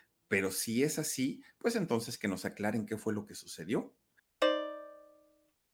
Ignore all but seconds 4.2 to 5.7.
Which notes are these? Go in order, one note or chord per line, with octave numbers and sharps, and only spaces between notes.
D#4 C5 D5